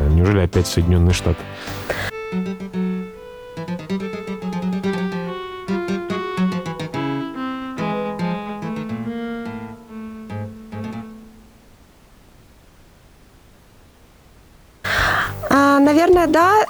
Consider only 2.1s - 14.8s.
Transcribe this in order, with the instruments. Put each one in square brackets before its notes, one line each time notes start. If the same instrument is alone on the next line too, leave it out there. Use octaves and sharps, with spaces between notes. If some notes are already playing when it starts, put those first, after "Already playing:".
Already playing: [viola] A4
[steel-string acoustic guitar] F#3
G3
G3
[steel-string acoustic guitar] F#3 [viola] A4
[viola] B4
[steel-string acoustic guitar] E3
F3
D#3
G3
[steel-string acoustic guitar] G3 [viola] A4
[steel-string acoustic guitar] G#3
G3
[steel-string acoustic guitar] F#3 [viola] G#4
[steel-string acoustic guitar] F3
F#3
G3
[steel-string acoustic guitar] G3 [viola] G4
[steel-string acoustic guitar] F3
F#3
F3
[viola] F#4
[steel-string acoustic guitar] G3 [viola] F4
[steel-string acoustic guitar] G3
[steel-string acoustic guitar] G#3 [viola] F#4
[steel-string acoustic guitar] F#3
F3
E3
D#3
[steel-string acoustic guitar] C#3 [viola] E4
[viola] C4
[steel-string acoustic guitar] E3 [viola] G#3
[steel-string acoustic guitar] F3 [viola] G#3
[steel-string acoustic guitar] E3 [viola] A3
[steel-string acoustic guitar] D#3
A#2
[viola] A#3
[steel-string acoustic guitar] A2
[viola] A3
[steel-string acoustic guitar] G#2 [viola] A3
[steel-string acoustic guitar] G#2 [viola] A3
[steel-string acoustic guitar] B2
A#2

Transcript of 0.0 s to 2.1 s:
Неужели опять Соединенные Штаты?